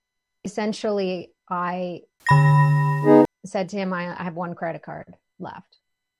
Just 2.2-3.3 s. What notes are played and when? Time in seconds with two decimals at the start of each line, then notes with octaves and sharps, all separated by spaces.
2.27 D3 B5 A#6
3.05 B3 D#4 G#4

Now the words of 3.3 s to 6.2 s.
said to him I, I have one credit card left